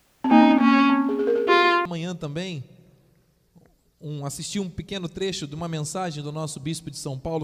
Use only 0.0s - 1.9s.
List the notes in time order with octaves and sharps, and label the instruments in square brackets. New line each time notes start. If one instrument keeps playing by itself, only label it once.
[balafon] C4
[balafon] A#3 [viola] D#4
[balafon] C#4
C4
[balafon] A#3 [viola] C#4
[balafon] C4
G#4
G#4
A#4
G#4
[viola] F4 [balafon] G4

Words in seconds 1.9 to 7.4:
manhã também, um, assisti um pequeno trecho de uma mensagem do nosso bispo de São Paulo,